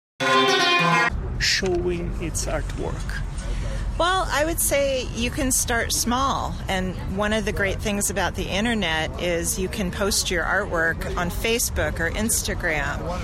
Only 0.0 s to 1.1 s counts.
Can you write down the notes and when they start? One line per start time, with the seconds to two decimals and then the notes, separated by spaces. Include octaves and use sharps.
0.20 B2
0.34 G4
0.48 F#4
0.59 F4
0.79 E3
0.92 A#3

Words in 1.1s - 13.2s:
showing its artwork. Well, I would say you can start small. And one of the great things about the internet is you can post your artwork on Facebook or Instagram